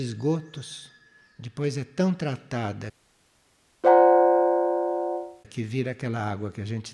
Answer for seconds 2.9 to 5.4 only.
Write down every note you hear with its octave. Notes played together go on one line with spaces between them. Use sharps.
F4 C5 D5 F#5 G#5 A#5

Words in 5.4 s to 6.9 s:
que vira aquela água que a gente